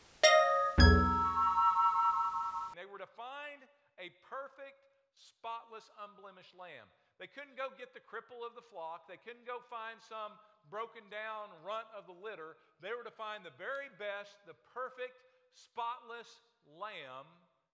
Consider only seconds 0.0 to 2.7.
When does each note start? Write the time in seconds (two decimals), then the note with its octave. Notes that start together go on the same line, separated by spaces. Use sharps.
0.23 C#5 D#5 F5 D#6 A#6
0.78 B1 E2 A#5 C#6 E6 G#6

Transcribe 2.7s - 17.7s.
They were to find a perfect, spotless, unblemished lamb. They couldn't go get the cripple of the flock. They couldn't go find some broken down runt of the litter. They were to find the very best, the perfect, spotless lamb